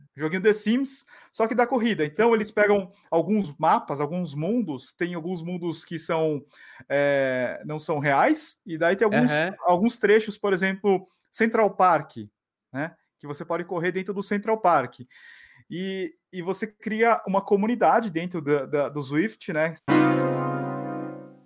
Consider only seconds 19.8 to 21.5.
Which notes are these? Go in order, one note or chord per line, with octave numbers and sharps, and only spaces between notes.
C#3 G3 B3 C4 D#4 F4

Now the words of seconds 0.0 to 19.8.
Joguinho The Sims, só que da corrida. Então eles pegam alguns mapas, alguns mundos, tem alguns mundos que são é, não são reais, e daí tem alguns, uhum. alguns trechos, por exemplo, Central Park, né? Que você pode correr dentro do Central Park. E, e você cria uma comunidade dentro da, da, do Swift, né?